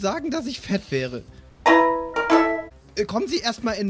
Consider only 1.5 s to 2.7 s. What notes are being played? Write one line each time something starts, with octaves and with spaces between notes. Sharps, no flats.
E4 B4 A#5
A#4
E4 A4 E5